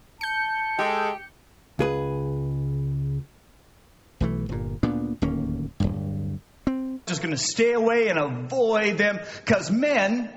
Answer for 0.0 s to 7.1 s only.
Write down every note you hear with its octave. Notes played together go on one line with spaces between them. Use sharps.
A5 G6 C#7
G#3 G4 A4
C#2 G#4 B4
B1 E3 A3
G1 A#2
D2 A#2 B3 D4
D1 D#2 A#3 C#4
D1 B1 G2
C4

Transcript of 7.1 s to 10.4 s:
Just going to stay away and avoid them because men